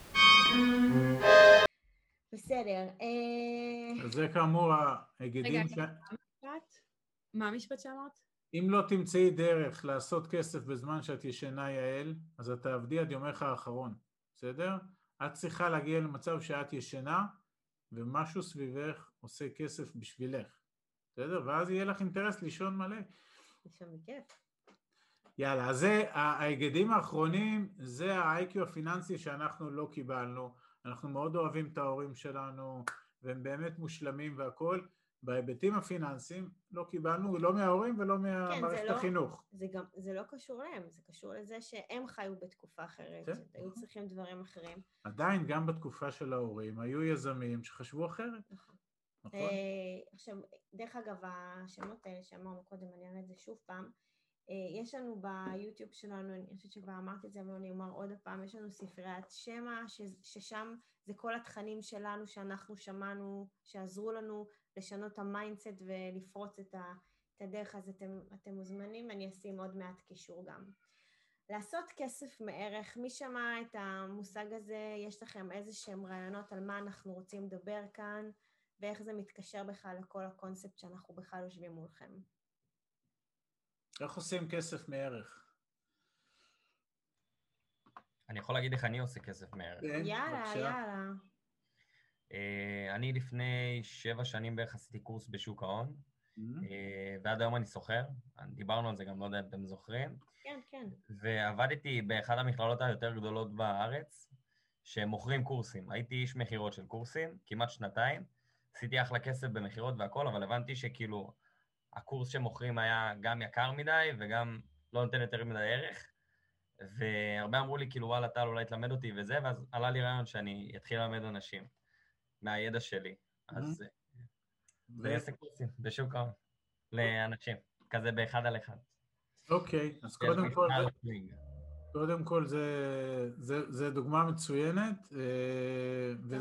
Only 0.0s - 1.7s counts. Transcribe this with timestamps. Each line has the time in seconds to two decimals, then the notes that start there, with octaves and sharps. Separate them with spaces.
0.15 C#6 D#6 G6
0.50 B3
0.90 C3
1.22 G#4 A4 C5 D#5 E5